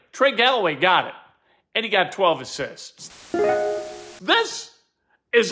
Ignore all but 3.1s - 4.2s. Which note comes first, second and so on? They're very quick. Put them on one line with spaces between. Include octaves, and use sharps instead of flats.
F4 G#4 D#5 F#5